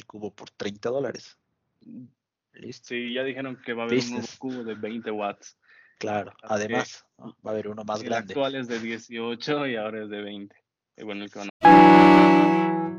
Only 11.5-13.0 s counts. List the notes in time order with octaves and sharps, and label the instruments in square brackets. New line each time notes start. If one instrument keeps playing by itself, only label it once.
[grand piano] E3 [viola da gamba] F#3 E4 [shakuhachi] D4 [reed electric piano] G#5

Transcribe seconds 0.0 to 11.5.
el cubo por 30 dólares. Listo. Sí, ya dijeron que va a haber un cubo de 20 watts. Claro, además va a haber uno más grande. El actual es de 18 y ahora es de 20. Es bueno el que van